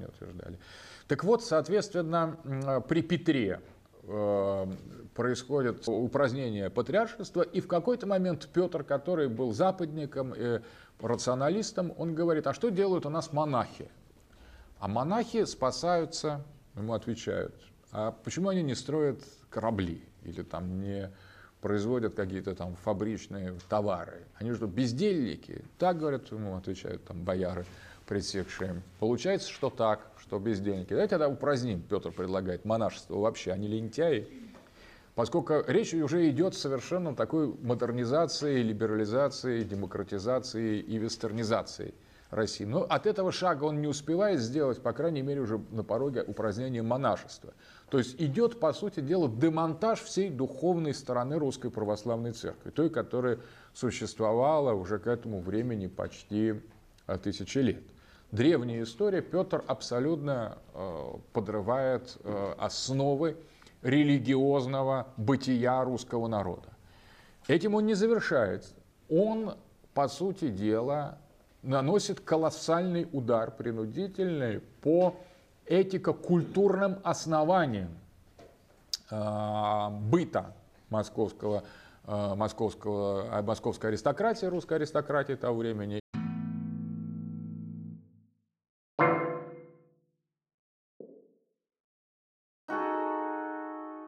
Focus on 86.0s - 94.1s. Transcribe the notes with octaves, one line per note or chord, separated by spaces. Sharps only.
G#2 E3 A3 B3
A1 D2 E3 F4
D#4 F#4 G#4 A4